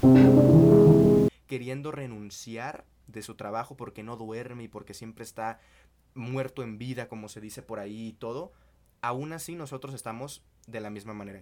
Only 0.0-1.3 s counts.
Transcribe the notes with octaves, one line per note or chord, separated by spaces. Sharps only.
C3 C4
D4
G#3
C4
C3 D4
E4
E3
G#4
G#3
E3
G#3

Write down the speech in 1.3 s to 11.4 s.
queriendo renunciar de su trabajo porque no duerme y porque siempre está muerto en vida, como se dice por ahí y todo, aún así nosotros estamos de la misma manera.